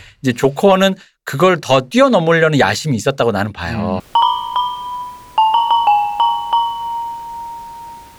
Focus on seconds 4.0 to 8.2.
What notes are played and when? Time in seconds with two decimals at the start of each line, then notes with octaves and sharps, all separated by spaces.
4.15 A#5
4.22 B5
4.56 B5
5.38 A5
5.54 A#5
5.71 A#5
5.87 G#5
6.20 A#5
6.53 A#5